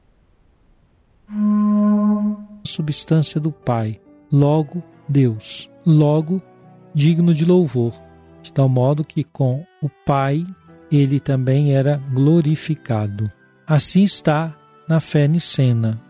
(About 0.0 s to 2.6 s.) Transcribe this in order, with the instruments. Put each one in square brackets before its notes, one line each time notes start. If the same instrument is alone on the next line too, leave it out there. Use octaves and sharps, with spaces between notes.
[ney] G#3